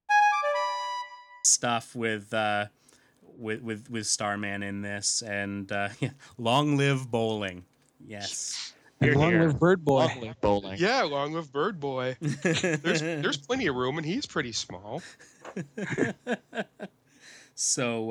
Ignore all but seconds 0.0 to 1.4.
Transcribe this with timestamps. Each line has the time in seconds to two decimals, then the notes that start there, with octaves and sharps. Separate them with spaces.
0.10 G#5
0.21 G#5
0.32 D6
0.43 D5
0.54 B5